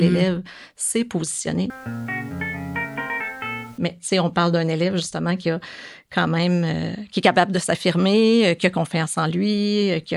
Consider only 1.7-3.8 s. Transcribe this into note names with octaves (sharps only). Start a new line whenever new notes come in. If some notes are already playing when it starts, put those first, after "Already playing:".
Already playing: C4
A#2
C#3 F#4
F2
A4
C#3
A3 A#4
C4 A#4
A#4
C4 A4
A#2 A4